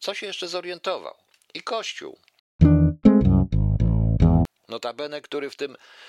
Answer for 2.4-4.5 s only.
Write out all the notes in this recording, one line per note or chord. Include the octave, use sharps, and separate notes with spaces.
E2 D#3 A3 D4
G#3 A3 C4
C2 F#2
G#1
A1
G#1 E2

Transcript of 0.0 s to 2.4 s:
Co się jeszcze zorientował? I Kościół.